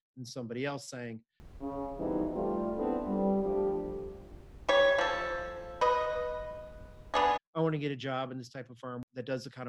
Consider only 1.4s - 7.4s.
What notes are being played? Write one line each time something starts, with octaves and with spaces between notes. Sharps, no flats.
C#3
F2 B2 E3 G3 C4 D#4
G3 A3 F4
B3 C4 D4 E4 A4
G3
F3 A3 D4 G4
G3 C#5
F3 A4
B4 D#5
B3 D4 G#4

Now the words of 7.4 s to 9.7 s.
I want to get a job in this type of firm that does the kind